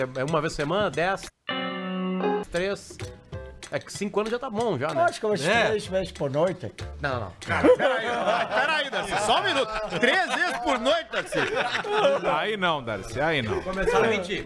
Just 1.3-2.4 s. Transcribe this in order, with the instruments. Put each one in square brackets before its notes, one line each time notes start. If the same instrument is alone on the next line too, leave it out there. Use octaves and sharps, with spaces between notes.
[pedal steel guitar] F#3 C4 D5
F#3
[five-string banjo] C4 G#4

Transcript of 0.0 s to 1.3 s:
É é uma vez por semana? Dez?